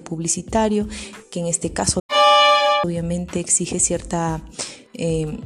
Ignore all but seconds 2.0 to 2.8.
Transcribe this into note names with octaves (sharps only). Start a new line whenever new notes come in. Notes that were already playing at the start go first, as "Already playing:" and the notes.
D5 G#5